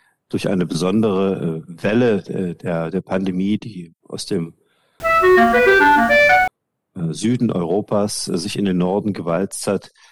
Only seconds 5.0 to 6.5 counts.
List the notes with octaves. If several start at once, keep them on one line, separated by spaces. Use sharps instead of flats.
E5
F#4
A#3
B4
G4
D4
A#3
D5
F#5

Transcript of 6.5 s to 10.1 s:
äh, Süden Europas äh, sich in den Norden gewalzt hat,